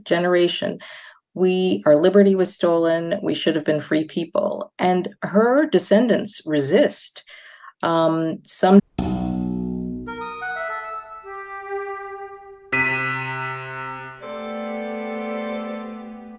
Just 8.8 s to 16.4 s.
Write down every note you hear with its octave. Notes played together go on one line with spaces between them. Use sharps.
B1
A#4
D#6
F#5
E5
A4
E6
G4
C3 B6 D#7
A3 B3 G4 A4 C5 D5